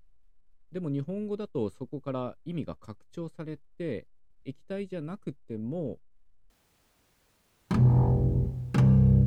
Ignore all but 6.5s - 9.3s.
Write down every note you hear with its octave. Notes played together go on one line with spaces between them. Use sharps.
F1 B1
C2 G2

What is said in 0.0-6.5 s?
でも日本語だとそこから意味が拡張されて、液体じゃなくても